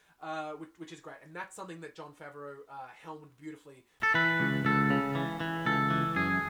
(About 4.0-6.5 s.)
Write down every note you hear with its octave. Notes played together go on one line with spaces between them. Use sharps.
A4
E3 B4
C#2
C#2 A4
C#3
E3
E3
C#2 A4
E3
F#2 G#4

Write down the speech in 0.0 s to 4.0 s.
uh, which which is great, and that's something that Jon Favreau uh, helmed beautifully